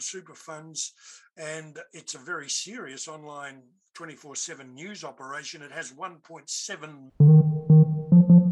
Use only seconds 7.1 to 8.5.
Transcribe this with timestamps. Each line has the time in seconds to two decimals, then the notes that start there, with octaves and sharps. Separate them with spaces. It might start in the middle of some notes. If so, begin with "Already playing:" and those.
7.20 D3
7.28 D#3
7.70 D#3
8.12 F3
8.30 F3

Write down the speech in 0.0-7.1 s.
super funds, and it's a very serious online 24 7 news operation. It has 1.7